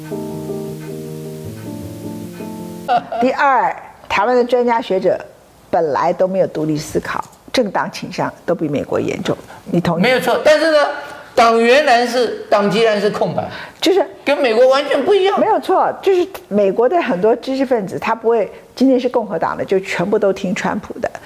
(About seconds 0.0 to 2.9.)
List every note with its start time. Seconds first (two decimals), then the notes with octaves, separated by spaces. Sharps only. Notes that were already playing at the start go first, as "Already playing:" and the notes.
Already playing: D#3
0.11 A3 D#4 G4
0.30 D#3
0.48 A3 D#4 G4
0.68 D#3
0.87 A#3 D#4 G4
1.06 D#3
1.25 A#3 D#4 G4
1.44 A2
1.63 F3 A3 D4
1.82 A2
2.02 F3 A3 D4
2.22 F3
2.40 A3 D#4
2.59 F3